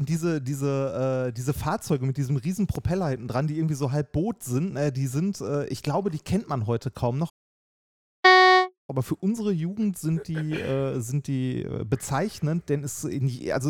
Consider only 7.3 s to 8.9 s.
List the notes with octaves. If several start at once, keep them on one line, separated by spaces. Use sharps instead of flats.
F#4